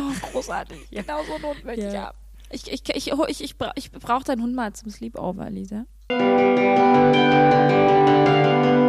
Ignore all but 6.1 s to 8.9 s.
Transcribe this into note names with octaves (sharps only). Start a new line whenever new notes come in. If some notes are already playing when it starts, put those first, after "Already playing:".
Already playing: B3 F5
G3
G3
G3
B3
D3
B3 G5
D3
D3
G3
D3
D3
D3 F5
B3
B3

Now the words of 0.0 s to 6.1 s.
Oh, großartig. Genau so ich Ja. haben. Ich, ich, ich, ich, ich, ich brauche deinen Hund mal zum Sleepover, Lisa.